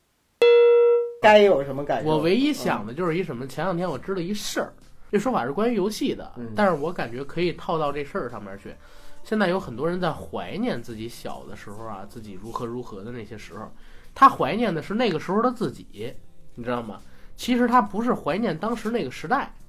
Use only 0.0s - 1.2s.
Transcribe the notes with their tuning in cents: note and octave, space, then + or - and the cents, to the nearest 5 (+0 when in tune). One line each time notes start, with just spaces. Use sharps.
A#4 +30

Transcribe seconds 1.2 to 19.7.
该有什么感受？我唯一想的就是一什么？前两天我知道一事儿，这说法是关于游戏的，嗯但是我感觉可以套到这事儿上面去。现在有很多人在怀念自己小的时候啊，自己如何如何的那些时候，他怀念的是那个时候的自己，你知道吗？其实他不是怀念当时那个时代。